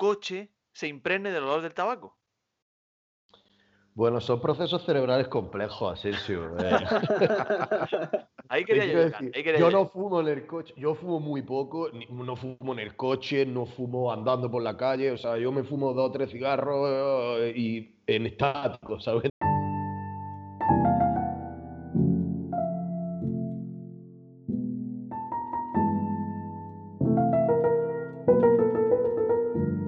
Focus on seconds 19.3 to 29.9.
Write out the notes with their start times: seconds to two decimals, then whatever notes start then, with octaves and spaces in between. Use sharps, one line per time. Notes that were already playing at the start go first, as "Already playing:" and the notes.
19.41 G2 D3 G3 A5
20.61 A5
20.69 E2 C3 E3 G3 A#3 G#5
20.85 F5
21.00 F5
21.16 F#5
21.94 F2 C#3 F#3 A3
22.52 F5
22.58 E5
23.21 C3 F3 A3
24.48 B2 G#3 B3
25.11 A5
25.32 A#5
25.53 A#5
25.74 G2 E3 G#3 B3 A5
27.01 C3 E3 A3
27.17 F5
27.33 E5
27.49 A#4
27.64 A#4
28.27 B2 F#3 A#3 B4
28.43 A#4
28.59 A4
28.75 A4
28.91 B4
29.04 A#4
29.17 A4
29.29 A#4
29.54 G2 D3 F3 A3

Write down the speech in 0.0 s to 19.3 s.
coche se impregne del olor del tabaco. Bueno, son procesos cerebrales complejos, Asensio. Eh. ahí quería llegar, yo no fumo en el coche, yo fumo muy poco, no fumo en el coche, no fumo andando por la calle, o sea, yo me fumo dos o tres cigarros eh, y en estático, ¿sabes?